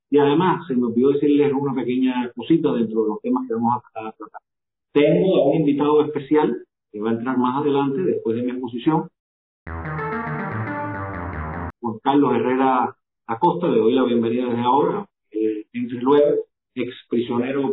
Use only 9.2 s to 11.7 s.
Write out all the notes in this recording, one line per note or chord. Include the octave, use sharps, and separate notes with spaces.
E2
D#3
A4
A#3
D#3
G3
A2
D4
G2
F2
D#2
F2